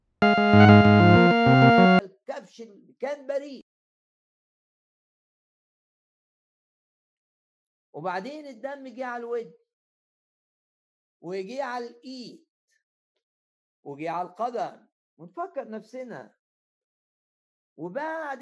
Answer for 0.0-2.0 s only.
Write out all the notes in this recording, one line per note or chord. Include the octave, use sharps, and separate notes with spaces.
G#3 F5
G#3
G#2
F#5
G#3 F5
G#2
F3
A#3
A#3
C3
A#3
F#3